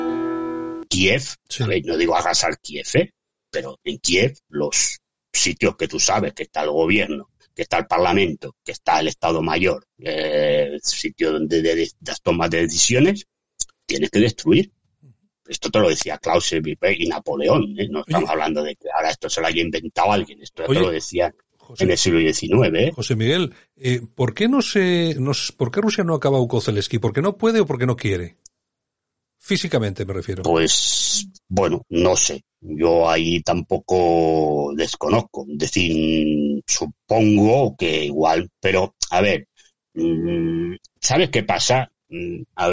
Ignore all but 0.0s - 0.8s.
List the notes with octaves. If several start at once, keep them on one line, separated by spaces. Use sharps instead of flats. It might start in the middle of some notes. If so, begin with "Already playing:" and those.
Already playing: B3 E4 G5 A5
B2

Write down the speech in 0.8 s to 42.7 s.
Kiev, sí. no digo arrasar Kiev, ¿eh? pero en Kiev los sitios que tú sabes que está el gobierno, que está el parlamento, que está el Estado Mayor, eh, sitio donde de, de, las tomas de decisiones, tienes que destruir esto te lo decía Clausewitz y Napoleón, ¿eh? no estamos Oye, hablando de que ahora esto se lo haya inventado alguien, esto Oye, te lo decía José, en el siglo XIX. ¿eh? José Miguel, eh, ¿por qué no se, no, por qué Rusia no acaba Ukozelski? ¿Por qué no puede o por qué no quiere? Físicamente me refiero. Pues, bueno, no sé. Yo ahí tampoco desconozco. Es decir, supongo que igual, pero, a ver, mmm, ¿sabes qué pasa?